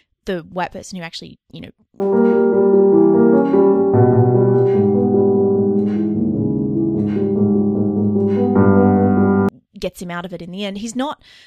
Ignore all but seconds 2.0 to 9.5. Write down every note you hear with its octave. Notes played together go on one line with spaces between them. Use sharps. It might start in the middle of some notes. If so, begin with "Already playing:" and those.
Already playing: G3
A#3
G3
G3
G3
E3
A#3
C#4
G3
G3
B2
B2
G3
G3
G#2
B3
G3
G3
G#2
G#3
E3
D#2
C#3
G#3
E3
G#2
G3
G#2
G3
G#2
G#2
G3
B3
G2
B3
B3
G3